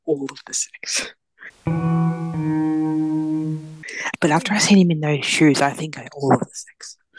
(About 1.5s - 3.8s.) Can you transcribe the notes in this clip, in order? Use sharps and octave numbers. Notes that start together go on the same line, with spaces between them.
E3 F#4
D#3